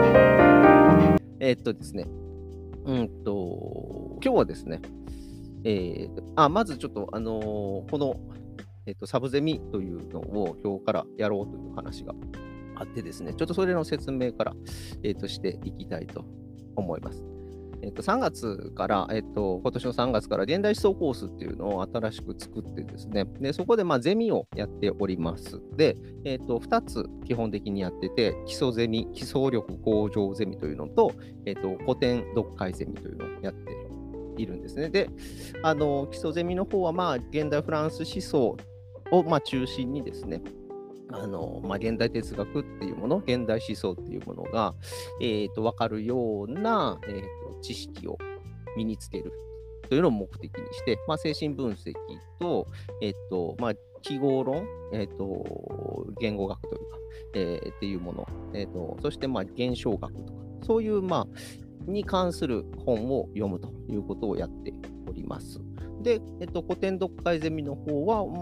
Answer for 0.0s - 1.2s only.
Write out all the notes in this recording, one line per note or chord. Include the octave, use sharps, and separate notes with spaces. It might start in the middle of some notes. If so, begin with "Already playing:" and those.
Already playing: D2 C3 G3 A#4 D5
C5 D#5
D4 F4
D#4 G4
F2 D#3 G3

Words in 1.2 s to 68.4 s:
えっ、とですね、うんと、今日はですね、えー、あまずちょっと、あの、この、えーと、サブゼミというのを今日からやろうという話があってですね、ちょっとそれの説明から、えーと、していきたいと思います。えー、と3月から、えーと、今年の3月から現代思想コースっていうのを新しく作ってですね、でそこでまあゼミをやっております。で、えー、と2つ基本的にやってて、基礎ゼミ、基礎力向上ゼミというのと、えー、と古典読解ゼミというのをやっているんですね。で、あの基礎ゼミの方は、まあ、現代フランス思想を、まあ、中心にですね、あのまあ、現代哲学っていうもの、現代思想っていうものが、えーと、分かるような、えーと、知識を身につけるというのを目的にして、まあ、精神分析と、えーとまあ、記号論、えーと、言語学というか、えー、っていうもの、えーと、そして、まあ、現象学とか、そういう、まあ、に関する本を読むということをやっております。で、えっと、古典読解ゼミの方は、